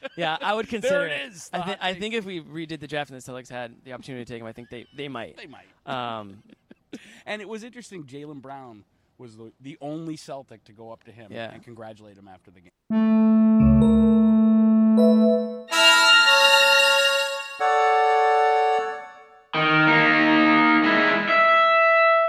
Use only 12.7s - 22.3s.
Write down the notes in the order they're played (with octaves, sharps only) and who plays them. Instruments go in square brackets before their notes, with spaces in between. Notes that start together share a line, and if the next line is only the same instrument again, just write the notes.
[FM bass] A3
[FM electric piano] C#2 C#3
A#4
B4 E5
[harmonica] E4 E5 [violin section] A5 F6 A#6
[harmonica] C#5
[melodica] A4 C#5 D5 F#5
[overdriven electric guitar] D#3
A#3 D#4
G#3 E4
E5